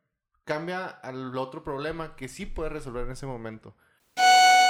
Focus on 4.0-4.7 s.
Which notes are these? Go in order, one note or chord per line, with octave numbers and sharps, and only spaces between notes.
F#5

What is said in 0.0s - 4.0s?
cambia al otro problema que sí puedes resolver en ese momento.